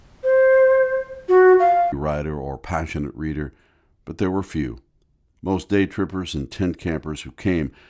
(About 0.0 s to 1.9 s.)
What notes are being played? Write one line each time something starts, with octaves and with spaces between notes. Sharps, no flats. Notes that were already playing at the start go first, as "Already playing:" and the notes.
C5
F#4
F5